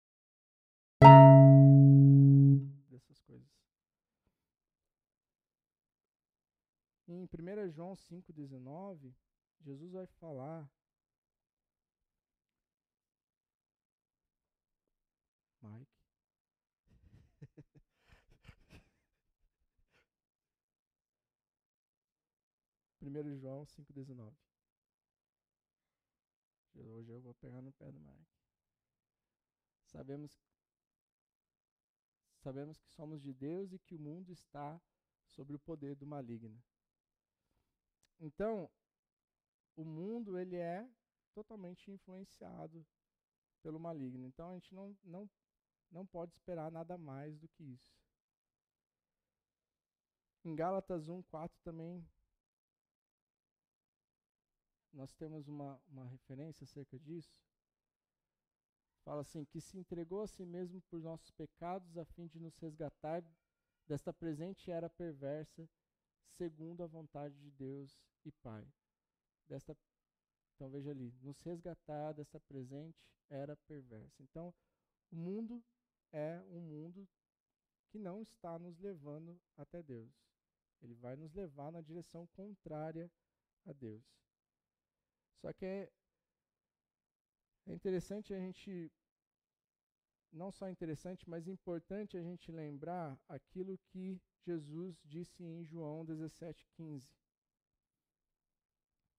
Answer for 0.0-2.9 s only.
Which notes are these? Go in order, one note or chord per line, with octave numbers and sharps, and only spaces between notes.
C#3 E5 A#5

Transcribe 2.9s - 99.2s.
dessas coisas. Em 1 João 5,19, Jesus vai falar. Mike. 1 João 5,19. Hoje eu vou pegar no pé do Mike. Sabemos, sabemos que somos de Deus e que o mundo está sob o poder do maligno. Então, o mundo ele é totalmente influenciado pelo maligno. Então a gente não, não, não pode esperar nada mais do que isso. Em Gálatas 1:4 também nós temos uma, uma referência acerca disso. Fala assim: que se entregou a si mesmo por nossos pecados, a fim de nos resgatar desta presente era perversa, segundo a vontade de Deus e Pai. Desta, então veja ali, nos resgatar desta presente era perversa. Então, o mundo é um mundo que não está nos levando até Deus. Ele vai nos levar na direção contrária a Deus. Só que é, é interessante a gente, não só interessante, mas importante a gente lembrar aquilo que Jesus disse em João 17,15.